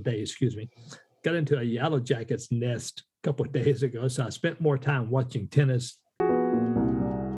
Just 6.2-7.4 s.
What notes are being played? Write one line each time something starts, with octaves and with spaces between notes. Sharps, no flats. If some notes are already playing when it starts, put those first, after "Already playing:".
Already playing: F3 F#4 G#4
B3
A#2
C2
G3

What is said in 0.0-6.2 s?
days, excuse me, got into a yellow jackets nest a couple of days ago. So I spent more time watching tennis